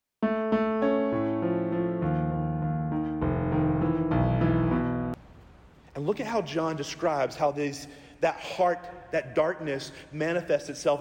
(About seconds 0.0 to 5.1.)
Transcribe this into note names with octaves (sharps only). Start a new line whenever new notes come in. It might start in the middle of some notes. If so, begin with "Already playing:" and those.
A3
A3
C#4
A2
F3
F3
D#2
D#2
D#2
D#3
F1
D#3
E3
B1
E3
B2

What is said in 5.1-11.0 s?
And look at how John describes how these, that heart, that darkness manifests itself.